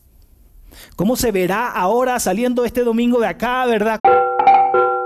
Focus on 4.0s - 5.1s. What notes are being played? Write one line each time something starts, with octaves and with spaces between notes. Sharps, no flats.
F#4 B4 G5
G#5
G5
G#5
F#4 B4